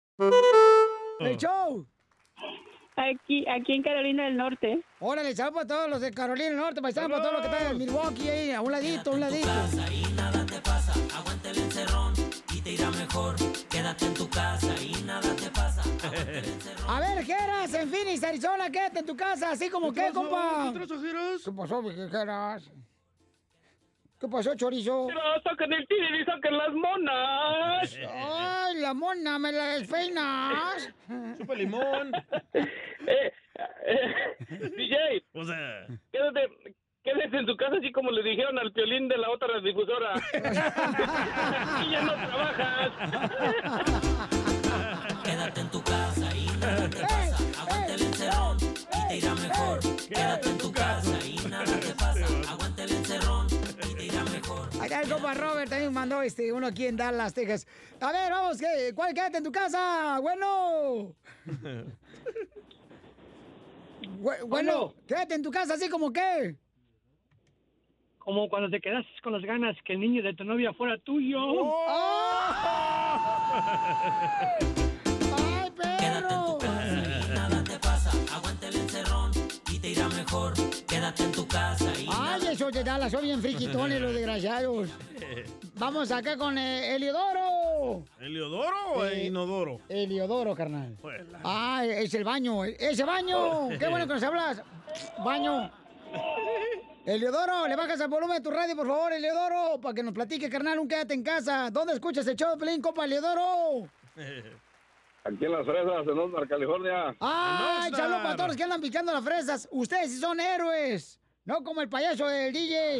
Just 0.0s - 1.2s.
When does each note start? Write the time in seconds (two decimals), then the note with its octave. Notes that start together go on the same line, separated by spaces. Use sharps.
0.20 G3
0.31 B4
0.42 B4
0.52 A4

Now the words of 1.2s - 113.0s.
El show. Aquí, aquí en Carolina del Norte. Órale, saludos para todos los de Carolina del Norte, paisanos, para todos los que están en Milwaukee, ahí, a un ladito, a un ladito. y nada te pasa. Aguante el encerrón y te irá mejor. Quédate en tu casa y nada te pasa. Aguante el encerrón. A ver, Geras, en Phoenix, Arizona, quédate en tu casa, así como ¿Qué que, pasó? compa. ¿Qué pasó, Geras? ¿Qué pasó, mi Geras? ¿Qué pasó, chorizo? saquen el tigre y saquen las monas. Ay, la mona, ¿me la despeinas? Chupa limón. Eh, eh, DJ, O sea, quédate, quédate en tu casa así como le dijeron al piolín de la otra difusora. y ya no trabajas. Quédate en tu casa y nada te pasa. Aguante el encerrón y te irá mejor. Quédate en tu casa y nada te pasa. Aguante el encerrón Acá el compa Robert también mandó este, uno aquí en Dallas, Texas. A ver, vamos, ¿qué? ¿cuál quédate en tu casa? Bueno. Bue- bueno, quédate en tu casa, así como que. Como cuando te quedas con las ganas que el niño de tu novia fuera tuyo. ¡Ay, te irá mejor. Quédate en tu casa y Ay, eso de Dallas, son bien friquitones los desgraciados. Vamos acá con eh, Eliodoro. ¿Eliodoro o Eh, Inodoro? Eliodoro, carnal. Ah, es el baño, ese baño. Qué bueno que nos hablas. Baño. Eliodoro, le bajas el volumen de tu radio, por favor, Eliodoro, para que nos platique, carnal, un quédate en casa. ¿Dónde escuchas el show de Pelín, compa, Eliodoro? Aquí en Las Fresas, en Osmar, California. ¡Ay, saludos para todos los que andan picando las fresas! Ustedes sí son héroes, no como el payaso del DJ.